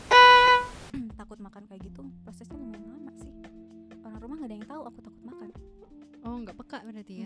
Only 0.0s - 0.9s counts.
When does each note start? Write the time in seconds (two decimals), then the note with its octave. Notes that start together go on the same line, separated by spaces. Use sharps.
0.11 B4